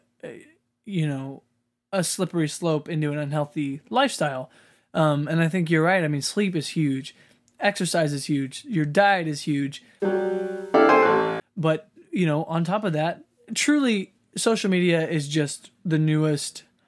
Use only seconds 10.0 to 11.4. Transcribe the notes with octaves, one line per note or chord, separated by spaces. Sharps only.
F#3 G3
D4 E4 G4 A4 D5 F5
A4 C5 G5 G#5 C6
A1 F#6